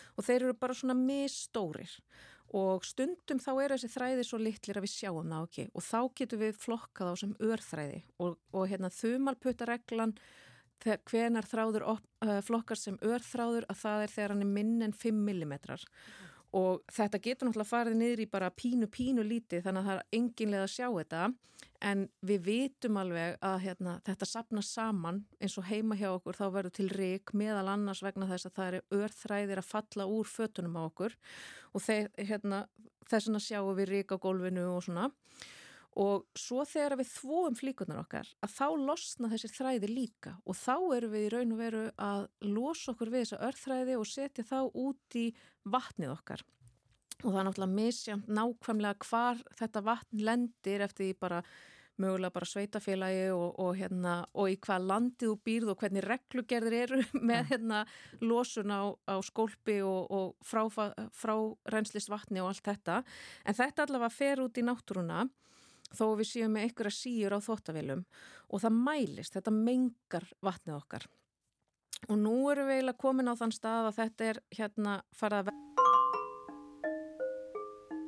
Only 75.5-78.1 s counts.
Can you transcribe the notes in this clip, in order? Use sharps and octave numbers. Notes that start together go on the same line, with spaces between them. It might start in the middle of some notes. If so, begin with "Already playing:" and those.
Already playing: D4
B4 C6
D6
C6
G#4 B5
D4
D#4 D#5
C5
G#4
D#4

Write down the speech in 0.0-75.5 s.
Og þeir eru bara svona misstórir. Og stundum þá er þessi þræði svo litlir að við sjáum það ok. Og þá getum við flokkað á sem örþræði. Og, og hérna þumalputtareglan hvenar þráður op, uh, flokkar sem örþráður að það er þegar hann er minn en 5 mm og þetta getur náttúrulega farið niður í bara pínu pínu lítið þannig að það er enginlega að sjá þetta. En við vitum alveg að hérna, þetta sapna saman. Eins og heima hjá okkur þá verður til reik meðal annars vegna þess að það eru örþræðir að falla úr fötunum á okkur. Og þeir, hérna, þess að sjáum við reik á gólfinu og svona og svo þegar við þvóum flíkunar okkar að þá losna þessir þræði líka. Og þá erum við í raun og veru að losa okkur við þessa örþræði og setja þá út í vatnið okkar. Og það er náttúrulega misjamt nákvæmlega hvar þetta vatn lendir eftir því bara mögulega bara sveitafélagi og, og, hérna, og í hvað landið þú býrð og hvernig reglugerðir eru með hérna, losun á, á skólpi og, og frá, frá reynslist vatni og allt þetta. En þetta allavega fer út í náttúruna þó við séum með einhverja síur á þóttavilum og það mælist, þetta mengar vatnið okkar. Og nú erum við eiginlega komin á þann stað að þetta er hérna farið að